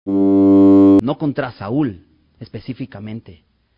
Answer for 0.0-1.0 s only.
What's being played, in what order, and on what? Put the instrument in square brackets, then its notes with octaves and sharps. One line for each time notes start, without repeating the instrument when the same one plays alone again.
[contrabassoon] G2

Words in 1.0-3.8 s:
no contra Saúl específicamente.